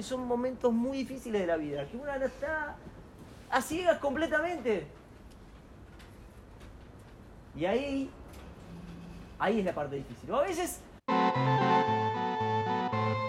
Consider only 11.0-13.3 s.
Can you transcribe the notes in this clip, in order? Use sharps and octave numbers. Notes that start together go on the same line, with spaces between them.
F#3 A3 C4 B4
C3 B4
A4
F#3 A3 C4 G4
A4
A2
F#3 B3
A2
F#3 B3
A2 C5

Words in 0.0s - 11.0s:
y son momentos muy difíciles de la vida, que uno no está a ciegas completamente. Y ahí, ahí es la parte difícil. A veces